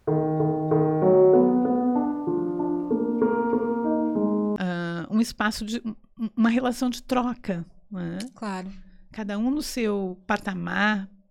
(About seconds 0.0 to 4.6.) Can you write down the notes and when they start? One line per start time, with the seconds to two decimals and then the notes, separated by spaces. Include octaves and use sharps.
0.07 D#3
0.40 D#3
0.71 D#3
1.02 F#3
1.33 B3
1.65 B3
1.95 D4
2.27 F3
2.59 D4
2.91 A#3
3.22 A#3
3.53 A#3
3.84 D#4
4.15 G#3